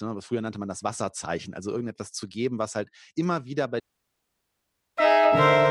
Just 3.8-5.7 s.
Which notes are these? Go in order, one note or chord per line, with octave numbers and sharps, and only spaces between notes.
D#4 G#4 E5
D3 A#4 C5